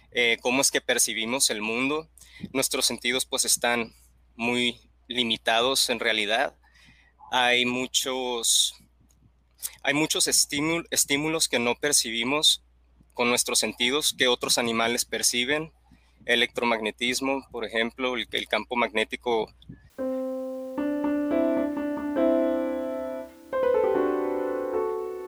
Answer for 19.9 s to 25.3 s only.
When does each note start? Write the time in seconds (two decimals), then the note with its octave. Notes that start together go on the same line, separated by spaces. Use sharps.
19.98 C4
20.78 D4
21.04 D4
21.31 C4 E4
21.57 D4
21.77 D4
21.97 D4
22.16 C4 E4
23.53 C5
23.63 B4
23.74 A4
23.84 G4
23.94 D4 F#4
24.73 F#4 A4